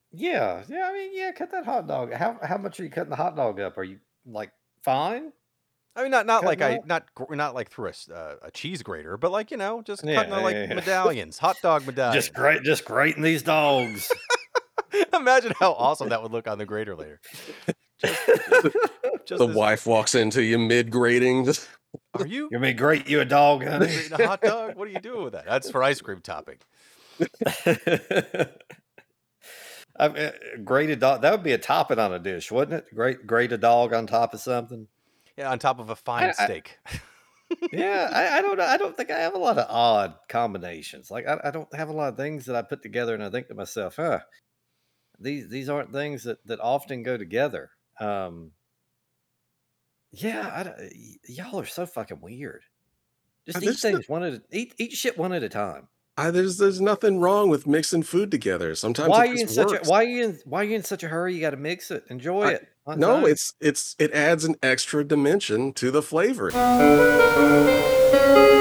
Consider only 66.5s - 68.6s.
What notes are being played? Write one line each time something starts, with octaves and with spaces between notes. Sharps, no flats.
B3
D3
B4
A#4
D3
C5
C#4
G#4